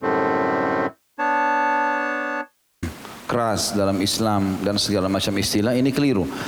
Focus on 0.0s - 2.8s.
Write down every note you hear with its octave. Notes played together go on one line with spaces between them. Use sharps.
F#2 A2 D3 G3 A3 C4
B3 D4 C#5 A5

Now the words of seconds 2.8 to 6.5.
keras dalam Islam dan segala macam istilah ini keliru.